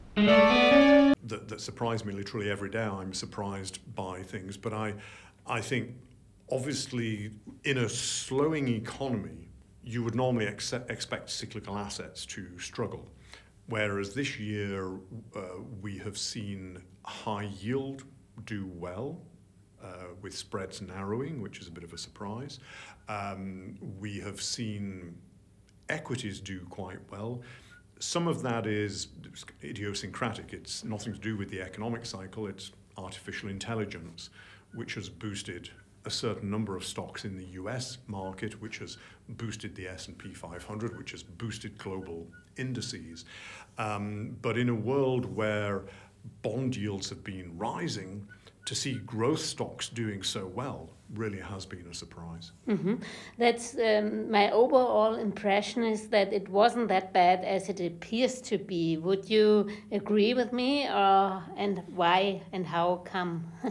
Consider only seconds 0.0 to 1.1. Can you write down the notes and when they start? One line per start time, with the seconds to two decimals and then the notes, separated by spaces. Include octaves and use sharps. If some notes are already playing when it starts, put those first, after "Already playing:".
0.17 G#3
0.27 A3 D5
0.50 B3
0.71 C#4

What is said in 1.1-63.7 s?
that, that surprise me literally every day. I'm surprised by things, but I, I think obviously in a slowing economy, you would normally accept, expect cyclical assets to struggle. Whereas this year, uh, we have seen high yield do well. Uh, with spreads narrowing, which is a bit of a surprise. Um, we have seen equities do quite well. Some of that is idiosyncratic. It's nothing to do with the economic cycle, it's artificial intelligence, which has boosted a certain number of stocks in the US market, which has boosted the S&P 500, which has boosted global indices. Um, but in a world where bond yields have been rising, to see growth stocks doing so well really has been a surprise. Mm -hmm. That's um, my overall impression is that it wasn't that bad as it appears to be. Would you agree with me, or and why and how come?